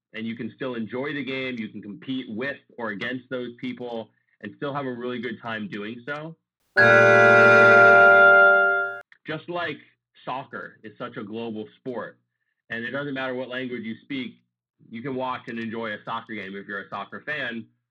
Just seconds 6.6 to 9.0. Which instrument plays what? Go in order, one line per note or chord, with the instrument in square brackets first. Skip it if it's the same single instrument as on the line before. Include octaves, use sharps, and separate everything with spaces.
[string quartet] A#2 A3 [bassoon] G3 [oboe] F5 [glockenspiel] F#6 G#6